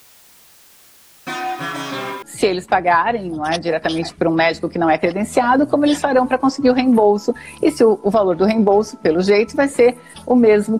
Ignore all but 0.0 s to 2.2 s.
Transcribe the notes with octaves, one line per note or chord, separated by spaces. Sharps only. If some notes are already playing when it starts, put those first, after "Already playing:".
B3 D#4 F4
C#3 E3
C#3 C#4 D#4
B2 G3 C4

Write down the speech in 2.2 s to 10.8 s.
se eles pagarem não é, diretamente para um médico que não é credenciado, como eles farão para conseguir o reembolso. E se o, o, valor do reembolso, pelo jeito, vai ser o mesmo